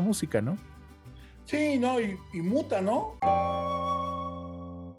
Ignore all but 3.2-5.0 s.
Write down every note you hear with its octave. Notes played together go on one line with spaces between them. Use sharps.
F2 D5 G5 C#6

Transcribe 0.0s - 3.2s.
música, ¿no? Sí, no, y, muta, ¿no?